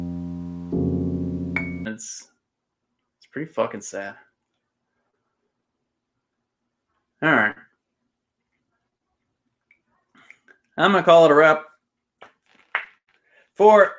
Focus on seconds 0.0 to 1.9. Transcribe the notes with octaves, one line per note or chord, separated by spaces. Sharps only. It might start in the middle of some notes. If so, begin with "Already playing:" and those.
Already playing: F2
F2 C#3 F#3 A#3
C#7